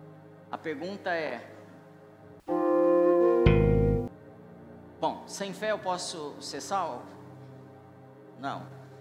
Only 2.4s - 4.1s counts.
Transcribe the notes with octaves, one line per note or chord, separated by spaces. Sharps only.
F3 D#4 F4 G4
B3 A#4
G#1 B2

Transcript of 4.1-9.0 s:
bom, sem fé eu posso ser salvo? Não.